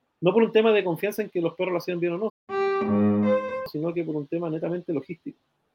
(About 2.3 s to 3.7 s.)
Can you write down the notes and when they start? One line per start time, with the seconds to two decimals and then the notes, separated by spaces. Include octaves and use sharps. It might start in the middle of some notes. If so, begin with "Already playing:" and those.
2.50 G4
2.85 G#2
3.26 C5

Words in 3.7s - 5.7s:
sino que por un tema netamente logístico.